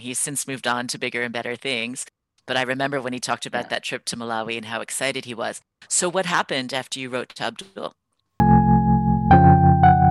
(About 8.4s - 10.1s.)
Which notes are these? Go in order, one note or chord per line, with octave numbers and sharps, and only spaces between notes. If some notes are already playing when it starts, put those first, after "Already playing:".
Already playing: C2 C3 F3 A3 G#5
F2 C#3 F3 G5
F#5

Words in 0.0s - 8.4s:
He's since moved on to bigger and better things. But I remember when he talked about yeah. that trip to Malawi and how excited he was. So, what happened after you wrote to Abdul?